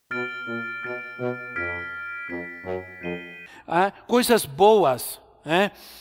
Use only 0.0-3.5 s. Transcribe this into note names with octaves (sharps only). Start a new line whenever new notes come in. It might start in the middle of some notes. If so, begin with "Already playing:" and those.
B2 F6 A6 D7
A#2
B2 F6 A6 D7
B2
F2 F6 G#6 B6 D7
F2 F6 G#6 B6 D7
F#2
F2 G6 C7 D#7 G7